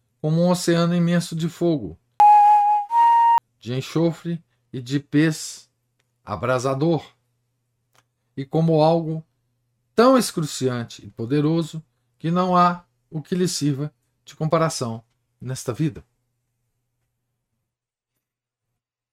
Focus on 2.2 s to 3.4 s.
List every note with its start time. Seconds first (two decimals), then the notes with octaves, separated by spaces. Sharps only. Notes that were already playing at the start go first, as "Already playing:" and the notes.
Already playing: G#5
2.91 A#5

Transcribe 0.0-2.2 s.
como um oceano imenso de fogo,